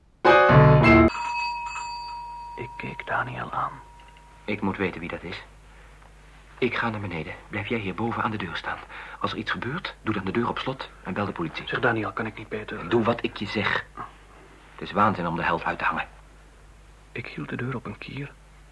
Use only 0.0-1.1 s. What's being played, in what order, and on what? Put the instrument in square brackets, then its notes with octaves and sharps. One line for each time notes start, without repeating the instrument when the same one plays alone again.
[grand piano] F#4 C5 D5 G#5 D#6
B1 D3
D#1 A#1 E4 C7 E7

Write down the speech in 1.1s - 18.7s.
Ik keek Daniel aan. Ik moet weten wie dat is. Ik ga naar beneden. Blijf jij hier boven aan de deur staan. Als er iets gebeurt, doe dan de deur op slot en bel de politie. Zeg Daniel, kan ik niet beter... Doe wat ik je zeg. Het is waanzin om de held uit te hangen. Ik hield de deur op een kier